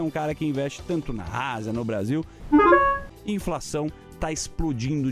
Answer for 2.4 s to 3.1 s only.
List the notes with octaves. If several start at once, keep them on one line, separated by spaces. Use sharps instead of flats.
D4
G#4
F4
C#5